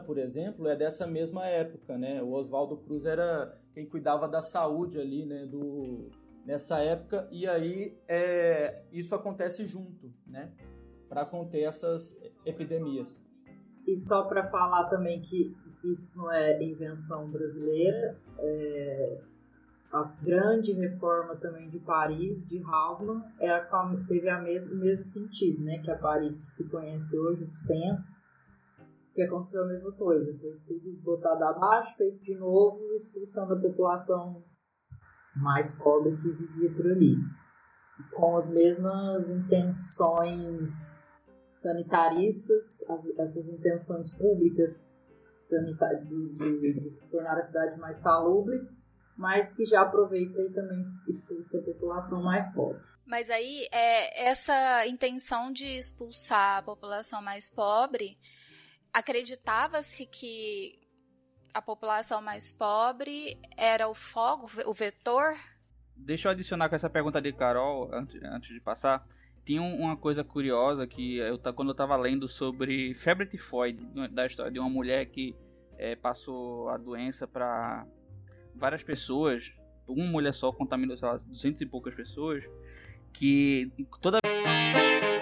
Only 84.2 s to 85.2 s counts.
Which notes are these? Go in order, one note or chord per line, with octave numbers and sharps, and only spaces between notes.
G#3
D#3 A#3
C4 D#4 A4
G#3